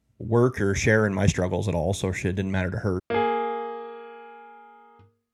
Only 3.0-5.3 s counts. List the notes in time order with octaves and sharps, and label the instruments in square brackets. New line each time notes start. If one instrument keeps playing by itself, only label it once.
[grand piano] A#3 G#4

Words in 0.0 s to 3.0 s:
work or share in my struggles at all. So she didn't matter to her.